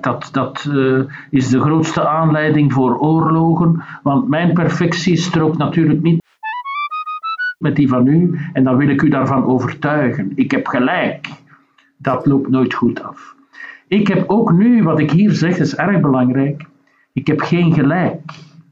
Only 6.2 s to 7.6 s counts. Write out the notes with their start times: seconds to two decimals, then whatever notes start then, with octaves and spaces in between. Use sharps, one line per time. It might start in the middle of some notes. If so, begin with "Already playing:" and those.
6.43 A5
6.53 B5
6.64 C#6
6.75 D6
6.91 D#6
7.06 D#6
7.23 E6
7.38 F#6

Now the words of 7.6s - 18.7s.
met die van u en dan wil ik u daarvan overtuigen. Ik heb gelijk. Dat loopt nooit goed af. Ik heb ook nu, wat ik hier zeg, is erg belangrijk. Ik heb geen gelijk.